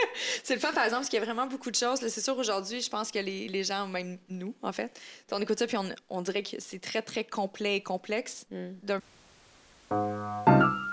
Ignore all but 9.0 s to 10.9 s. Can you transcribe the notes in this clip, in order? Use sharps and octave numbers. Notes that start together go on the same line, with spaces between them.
G#2
C#2 C3 G3 D#4 F4 A5
D6 E6 F6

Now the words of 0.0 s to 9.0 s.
c'est le fun, par exemple, parce qu'il y a vraiment beaucoup de choses. C'est sûr, aujourd'hui, je pense que les, les gens, même nous, en fait, on écoute ça, puis on, on dirait que c'est très, très complet et complexe d'un